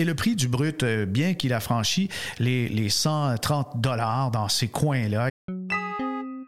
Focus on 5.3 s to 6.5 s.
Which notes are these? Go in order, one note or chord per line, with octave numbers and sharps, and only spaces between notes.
F#3
G#4 D#6 B6 E7
C4